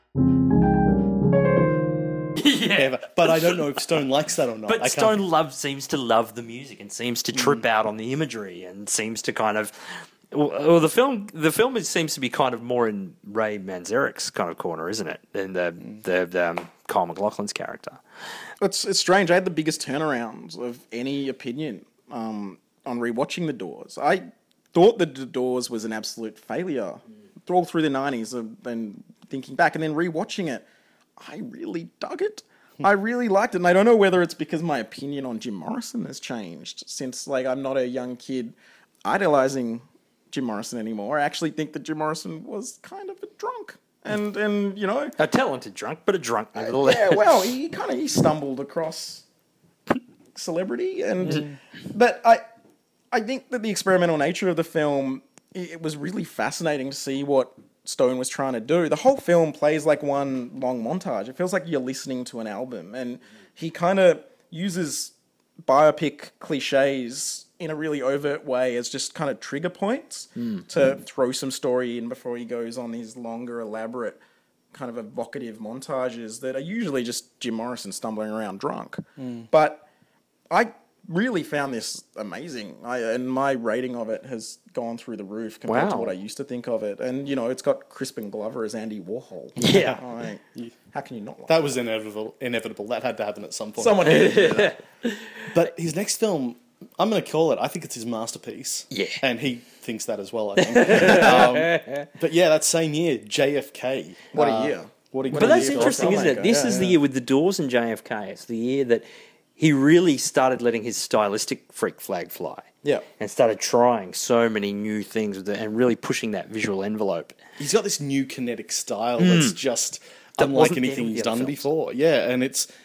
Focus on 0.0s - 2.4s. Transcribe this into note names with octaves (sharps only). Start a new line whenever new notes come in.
F2 C#3 G#3 C4 F4
C#2 C#3 F3 G#3 D#4 G#5
G5
G5
A#2 G3 A#3 C#4
C#3 F3 G#3 C#4
C#5
C5
D#3 A#3 F4 C5